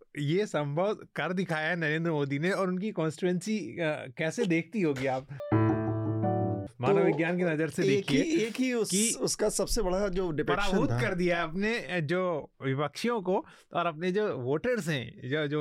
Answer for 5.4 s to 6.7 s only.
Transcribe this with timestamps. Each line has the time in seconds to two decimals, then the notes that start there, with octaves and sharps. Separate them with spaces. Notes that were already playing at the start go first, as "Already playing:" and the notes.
Already playing: D5
5.52 A2
5.69 A2
5.87 A2
6.06 A2
6.23 F#3 D5 F#5
6.41 G2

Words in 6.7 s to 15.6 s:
मानव तो विज्ञान की नज़र से देखिए एक, एक ही उस, कि उसका सबसे बड़ा जो पराभूत कर दिया अपने जो विपक्षियों को और अपने जो वोटर्स हैं जो जो